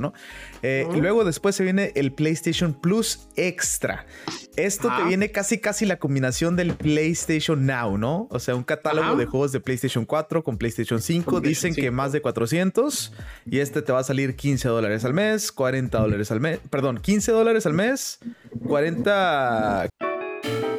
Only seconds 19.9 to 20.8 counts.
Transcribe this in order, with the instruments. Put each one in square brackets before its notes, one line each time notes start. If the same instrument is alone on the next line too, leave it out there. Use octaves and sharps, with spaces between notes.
[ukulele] E4 F#4 [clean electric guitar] D5 E5
[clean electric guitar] G#4
[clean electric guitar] A#2 C#4 F4 [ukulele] D4 [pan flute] A4
[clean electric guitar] C4 [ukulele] D#4 E4 G4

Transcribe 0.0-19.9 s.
¿no? Eh, y luego después se viene el PlayStation Plus Extra. Esto te viene casi casi la combinación del PlayStation Now, ¿no? O sea, un catálogo de juegos de PlayStation 4 con PlayStation 5. Dicen que más de 400 y este te va a salir 15 dólares al mes, 40 dólares al mes, perdón, 15 dólares al mes, 40